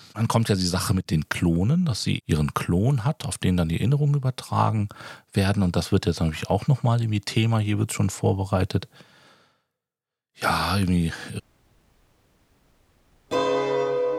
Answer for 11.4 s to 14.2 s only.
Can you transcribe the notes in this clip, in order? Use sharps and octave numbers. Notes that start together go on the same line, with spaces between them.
C#3 D#4 B4 C5